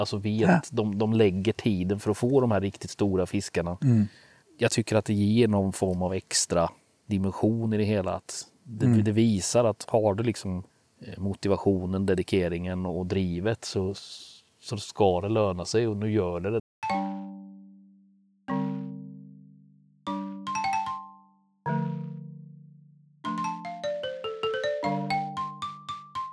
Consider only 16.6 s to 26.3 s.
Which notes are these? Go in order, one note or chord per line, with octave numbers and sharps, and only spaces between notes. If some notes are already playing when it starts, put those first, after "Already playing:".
A5
G3 D4 G5
D3 G3 C4
G3 D4 D6
C6
A5
G5
A5
C6
D3 F3 A3
F3 A3 D4 C6
C6
A5
F5
D5
C5
A4
A4
C5
D5
D3 G3 D4 F5
G5
C6
D6
D6
C6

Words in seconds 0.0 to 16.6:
Alltså vet, Ja. de, de lägger tiden för att få de här riktigt stora fiskarna. Jag tycker att det ger någon form av extra dimension i det hela. Att det, det visar att har du liksom eh, motivationen, dedikeringen och drivet så, så ska det löna sig och nu gör det det.